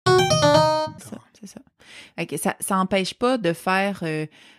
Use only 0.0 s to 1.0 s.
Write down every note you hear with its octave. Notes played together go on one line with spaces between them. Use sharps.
F#4
G5
D#5
D4
D#4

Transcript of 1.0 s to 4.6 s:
C'est ça, ça. Ça. Ça empêche pas de faire. euh,